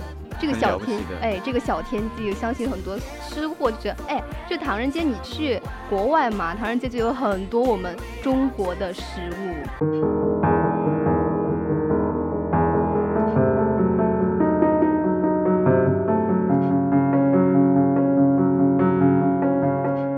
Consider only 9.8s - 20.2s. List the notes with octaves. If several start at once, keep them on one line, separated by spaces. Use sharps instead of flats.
D#3
E1
E1
E2
E1
D#3
E2
E1
E1
D#3
E1
E1
E1
E2
E1
E1
A3
C3
A3
F#3
A3
F#3
D#4
D#4
D#4
F#3
D#4
F#3
C3
C3
A3
F#3
C#3
C#3
C#3
C#4
F#3
C#3
C#3
C#4
C#3
F#3
C#3
F#3
C#3
C#3
C#4
C#3
C#4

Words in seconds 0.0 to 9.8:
这个小天哎，这个小天地，相信很多吃货就觉得，哎，这唐人街你去国外嘛，唐人街就有很多我们中国的食物。